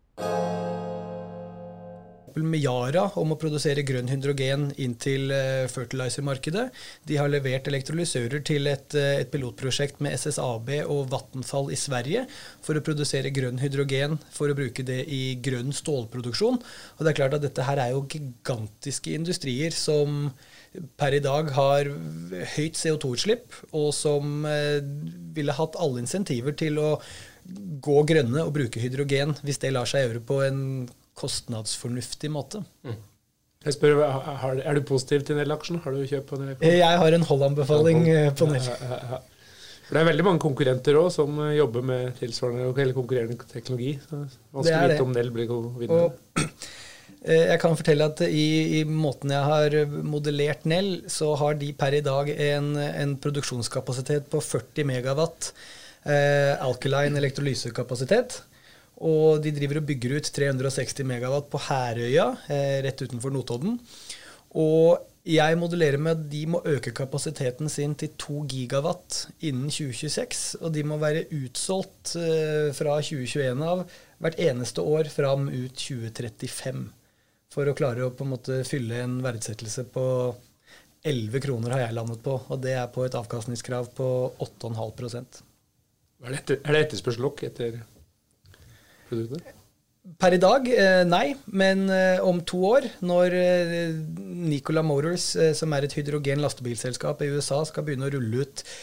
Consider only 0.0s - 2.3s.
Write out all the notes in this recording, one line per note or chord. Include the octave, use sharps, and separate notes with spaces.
G#2 F3 A3 D#4 G#5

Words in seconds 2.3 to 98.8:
med Yara om å produsere grønn hydrogen inn til uh, fertilizer-markedet. De har levert elektrolysører til et, uh, et, pilotprosjekt med SSAB og Vattenfall i Sverige for å produsere grønn hydrogen for å bruke det i grønn stålproduksjon. Og det er klart at dette her er jo gigantiske industrier som per i dag har høyt CO2-utslipp, og som uh, ville hatt alle insentiver til å gå grønne og bruke hydrogen hvis det lar seg gjøre på en kostnadsfornuftig måte. Mm. Jeg spør, Er du positiv til Nell-aksjen? Har du kjøpt på Nell? Jeg har en hold-anbefaling eh, på Nell. Ja, ja, For Det er veldig mange konkurrenter òg som eh, jobber med tilsvarende eller konkurrerende teknologi. Så vanskelig å vite om Nell blir god vinner. Eh, jeg kan fortelle at i, i, måten jeg har modellert Nell, så har de per i dag en, en produksjonskapasitet på 40 megawatt eh, alkaline elektrolysekapasitet. Og de driver og bygger ut 360 megawatt på Herøya, eh, rett utenfor Notodden. Og jeg modellerer med at de må øke kapasiteten sin til 2 gigawatt innen 2026. Og de må være utsolgt eh, fra 2021 av hvert eneste år fram ut 2035. For å klare å på en måte fylle en verdsettelse på 11 kroner har jeg landet på. Og det er på et avkastningskrav på 8,5 er det, etter, er det etterspørsel nok etter produktet? Per i dag, eh, nei. Men eh, om to år, når eh, Nicola Motors, som er et hydrogen lastebilselskap i USA, skal begynne å rulle ut